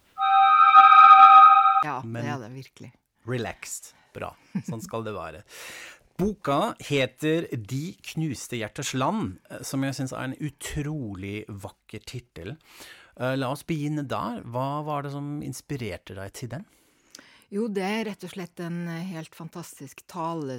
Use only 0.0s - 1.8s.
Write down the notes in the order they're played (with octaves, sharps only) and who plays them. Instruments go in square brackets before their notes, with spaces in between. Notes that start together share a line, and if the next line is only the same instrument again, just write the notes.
[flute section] G5 D#6 E6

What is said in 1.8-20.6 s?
Ja, det er det virkelig. relaxed. Bra. Sånn skal det være. Boka heter De knuste hjerters land, eh, som jeg syns er en utrolig vakker tittel. Eh, La oss begynne der. Hva var det som inspirerte deg til den? Jo, det er rett og slett en helt fantastisk tale